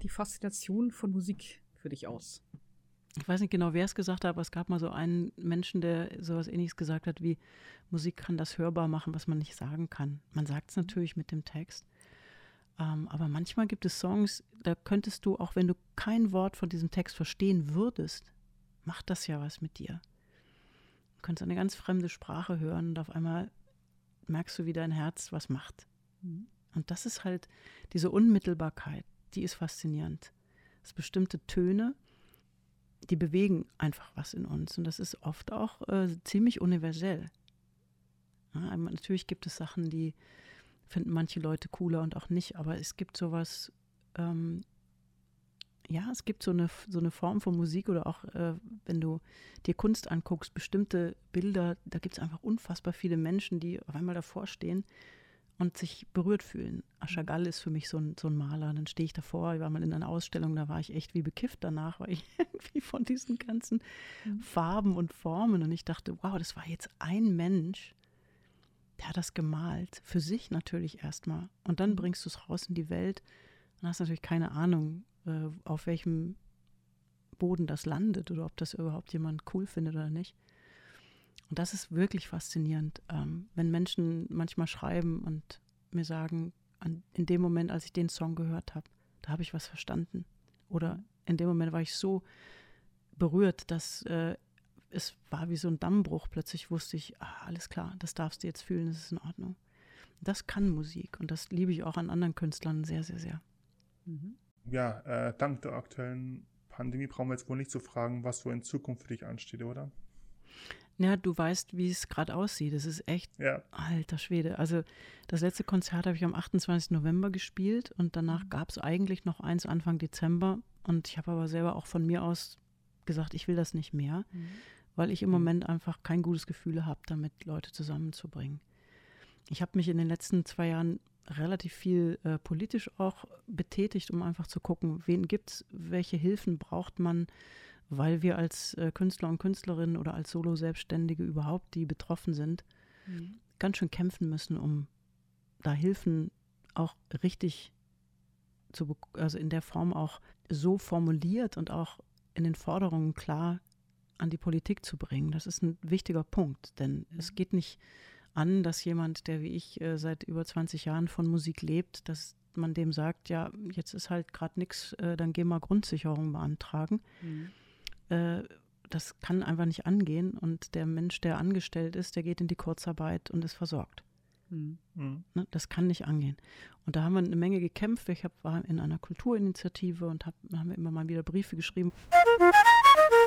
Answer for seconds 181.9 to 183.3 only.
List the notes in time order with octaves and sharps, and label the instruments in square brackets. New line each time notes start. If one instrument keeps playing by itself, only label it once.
[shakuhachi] F5
A#4
F4
G#5
A#5
C#6
D#5
A#4